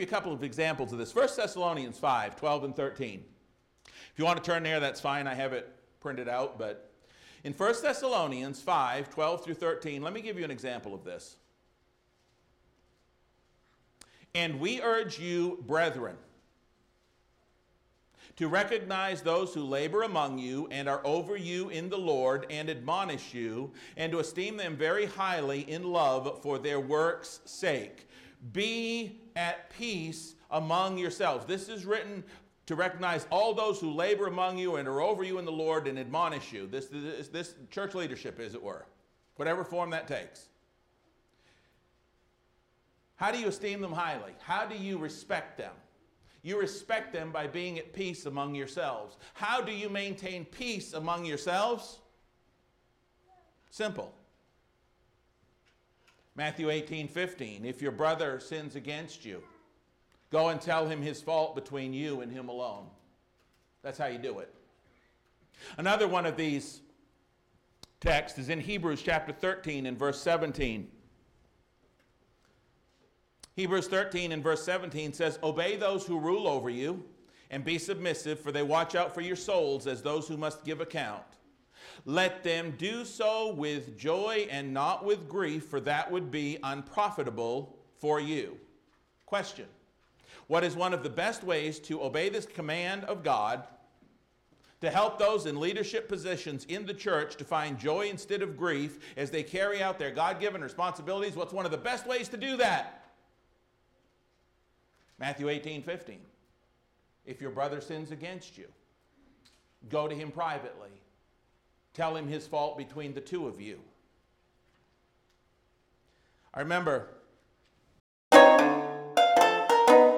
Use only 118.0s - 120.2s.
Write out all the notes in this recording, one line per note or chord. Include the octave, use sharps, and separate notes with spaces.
C4 D#4 F4 C#5
D3
F5
F3 A4
A#4
B3 D#4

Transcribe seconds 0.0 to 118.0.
a couple of examples of this. 1 Thessalonians 5 12 and 13. If you want to turn there, that's fine. I have it printed out. But in 1 Thessalonians 5 12 through 13, let me give you an example of this. And we urge you, brethren, to recognize those who labor among you and are over you in the Lord and admonish you, and to esteem them very highly in love for their work's sake. Be at peace among yourselves. This is written to recognize all those who labor among you and are over you in the Lord and admonish you. This, this, this church leadership, as it were, whatever form that takes. How do you esteem them highly? How do you respect them? You respect them by being at peace among yourselves. How do you maintain peace among yourselves? Simple. Matthew 18 15. If your brother sins against you, go and tell him his fault between you and him alone. That's how you do it. Another one of these texts is in Hebrews chapter 13 and verse 17. Hebrews 13 and verse 17 says, Obey those who rule over you and be submissive, for they watch out for your souls as those who must give account. Let them do so with joy and not with grief, for that would be unprofitable for you. Question What is one of the best ways to obey this command of God to help those in leadership positions in the church to find joy instead of grief as they carry out their God given responsibilities? What's one of the best ways to do that? Matthew 18, 15. If your brother sins against you, go to him privately. Tell him his fault between the two of you. I remember